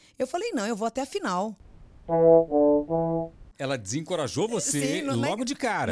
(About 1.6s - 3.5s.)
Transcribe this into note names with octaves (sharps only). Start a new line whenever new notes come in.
E3
D3
E3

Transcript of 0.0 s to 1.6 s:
Eu falei, não, eu vou até a final.